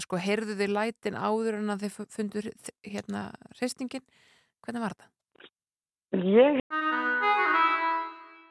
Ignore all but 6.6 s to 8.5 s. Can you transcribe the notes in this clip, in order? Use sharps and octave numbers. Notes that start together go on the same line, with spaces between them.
D#4
D#4
B3
G#4
F#4
D#4
E4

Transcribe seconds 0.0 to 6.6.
sko, heyrðu þið lætin áður en að þið fundur hérna hreistingin? Hvernig var þetta? Ég